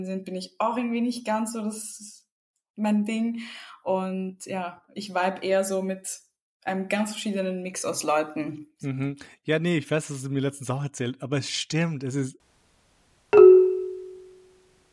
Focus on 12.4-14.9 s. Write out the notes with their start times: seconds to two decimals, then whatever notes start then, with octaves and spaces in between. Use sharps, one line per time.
13.33 F#4 G#4